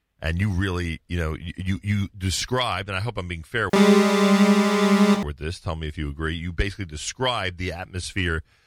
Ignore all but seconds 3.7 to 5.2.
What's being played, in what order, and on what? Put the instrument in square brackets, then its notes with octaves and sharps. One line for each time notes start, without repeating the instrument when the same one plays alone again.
[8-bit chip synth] G3 G#3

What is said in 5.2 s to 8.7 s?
with this. Tell me if you agree. You basically described the atmosphere